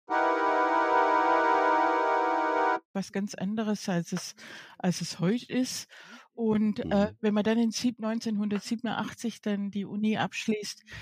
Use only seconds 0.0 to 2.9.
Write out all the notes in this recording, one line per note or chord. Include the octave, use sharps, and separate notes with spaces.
D#4 E4 G4 A#4 B4 F#5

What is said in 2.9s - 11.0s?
was ganz anderes, als es, als es heute ist. Und mhm. äh, wenn man dann in 1987 dann die Uni abschließt,